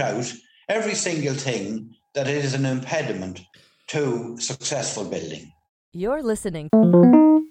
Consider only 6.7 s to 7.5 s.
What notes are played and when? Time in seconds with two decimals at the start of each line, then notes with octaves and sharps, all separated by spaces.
6.73 A3
6.83 F3
6.93 F3
7.03 B3
7.13 D#4